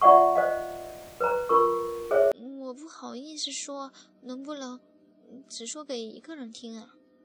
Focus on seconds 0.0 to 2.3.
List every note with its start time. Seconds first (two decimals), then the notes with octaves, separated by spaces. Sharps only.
0.02 F4 D5 E5 F#5 C#6
0.35 C5 D#5 F5
1.20 B4 C5 A#5
1.49 F4 A#4 C#6
2.11 G#4 C5 C#5 E5